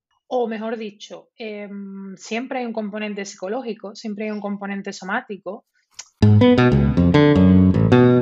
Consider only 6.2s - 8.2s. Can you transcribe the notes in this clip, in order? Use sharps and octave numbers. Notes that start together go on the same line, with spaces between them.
G#2
B3
B2
C#2
F2
D3
F#2
A1
B2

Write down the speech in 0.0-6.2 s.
O mejor dicho, em, siempre hay un componente psicológico, siempre hay un componente somático.